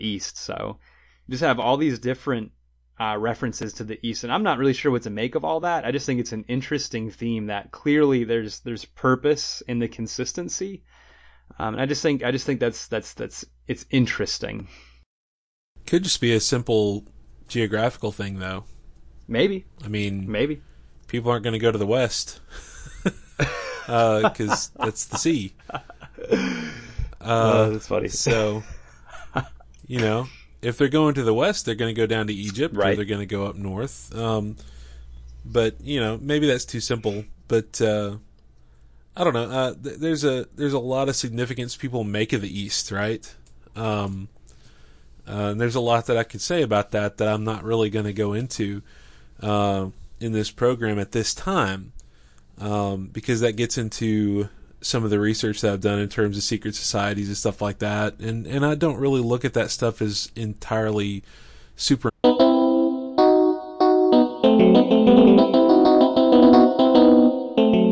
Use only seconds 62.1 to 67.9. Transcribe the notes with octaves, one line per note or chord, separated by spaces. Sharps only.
B3 D#4
C4 E4
D#4 F#4
D#4 F#4
B3 D#4
A3 C4
F#3 A3
B3 D#4
A3 C4
G3 B3
A3 C4
G3 B3
C4 E4
C4 E4
D#4 F#4
D#4 F#4
C4 E4
C4 E4
B3 D#4
C4 E4
D#4 F#4
C4 E4
B3 D#4
A3 C4
F#3 A3